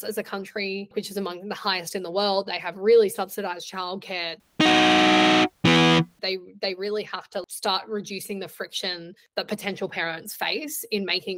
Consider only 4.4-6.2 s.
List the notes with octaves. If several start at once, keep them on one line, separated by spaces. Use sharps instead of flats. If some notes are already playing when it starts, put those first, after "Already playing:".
D#4 F#4
E3 B3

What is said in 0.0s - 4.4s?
as a country, which is among the highest in the world. They have really subsidized childcare.